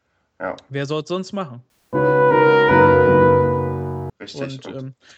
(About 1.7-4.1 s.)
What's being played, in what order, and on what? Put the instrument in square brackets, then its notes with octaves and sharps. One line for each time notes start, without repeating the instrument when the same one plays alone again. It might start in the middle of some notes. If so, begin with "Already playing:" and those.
[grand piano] C#3 G#3 D#4 F#4 C#5 [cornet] B4
[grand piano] C#3 G#3 D#4 F#4 C#5 [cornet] A#4
[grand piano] F#2 C#3 F#3 A#3 D#4 [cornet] B4
[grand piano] F#2 C#3 F#3 A#3 D#4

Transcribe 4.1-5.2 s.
Richtig. Und ähm,